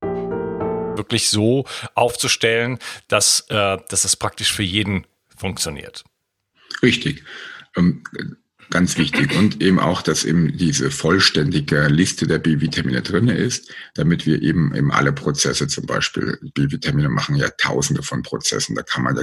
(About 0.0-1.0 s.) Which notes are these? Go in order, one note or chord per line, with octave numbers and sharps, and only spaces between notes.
A#1 G4
A2 A#4
A#1 A4